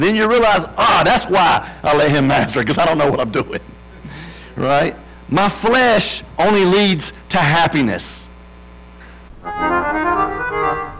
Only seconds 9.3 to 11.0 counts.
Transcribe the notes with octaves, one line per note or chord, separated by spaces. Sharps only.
F2
G#4
F2
D#4
G#2 F4
G#2 D4
D#4
G#2 F4
D#3 G4
D#3 G4
B4
D#3 G#4
D3 G4
D3